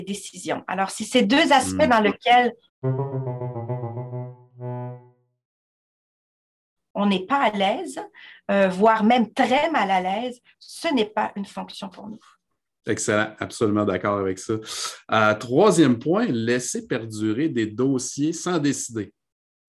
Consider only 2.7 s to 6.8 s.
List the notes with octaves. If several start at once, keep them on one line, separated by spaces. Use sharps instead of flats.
C3
C#3
C3
B2
B2
A#2
B2
A#2
B2
B2
B2